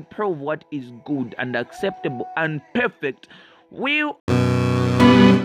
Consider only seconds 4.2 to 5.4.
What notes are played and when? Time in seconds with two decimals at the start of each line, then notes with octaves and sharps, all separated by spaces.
4.28 F#2 B2
5.00 G3 B3 C#4 E4